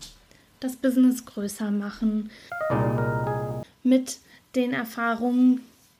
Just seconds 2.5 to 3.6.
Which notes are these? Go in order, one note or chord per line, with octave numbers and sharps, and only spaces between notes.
F5
D#5
C2 A#2 G#3 D#4 D5
A#4
G#4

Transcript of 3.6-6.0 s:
mit den Erfahrungen